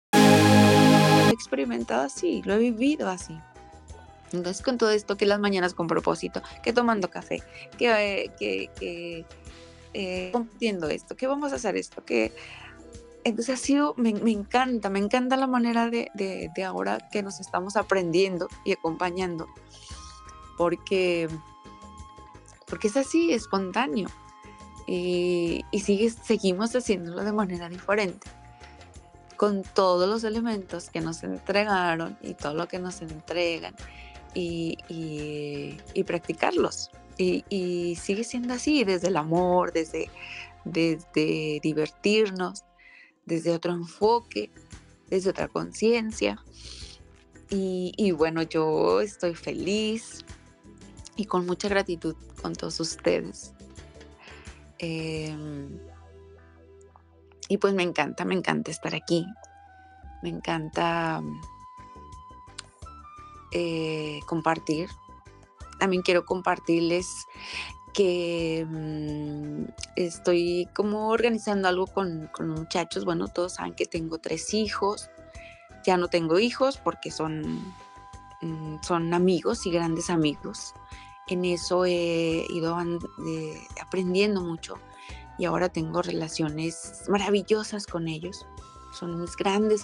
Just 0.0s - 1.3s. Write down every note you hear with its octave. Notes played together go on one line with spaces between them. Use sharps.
G#2 D#3 G#3 C4 G#5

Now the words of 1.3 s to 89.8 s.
experimentado así, lo he vivido así. Entonces con todo esto, que las mañanas con propósito, que tomando café, que, eh, eh, compartiendo esto, que vamos a hacer esto, que... Entonces ha sido, me, encanta, me encanta la manera de, de, de ahora que nos estamos aprendiendo y acompañando porque, porque es así, espontáneo. Y, sigue, seguimos haciéndolo de manera diferente, con todos los elementos que nos entregaron y todo lo que nos entregan y, practicarlos. Y, sigue siendo así, desde el amor, desde, desde divertirnos, desde otro enfoque, desde otra conciencia. Y, y, bueno, yo estoy feliz, y con mucha gratitud con todos ustedes. Em, y pues me encanta, me encanta estar aquí. Me encanta eh, compartir. También quiero compartirles que mm, estoy como organizando algo con, con, muchachos. Bueno, todos saben que tengo tres hijos. Ya no tengo hijos porque son, mm, son amigos y grandes amigos en eso he ido eh, aprendiendo mucho y ahora tengo relaciones maravillosas con ellos. Son mis grandes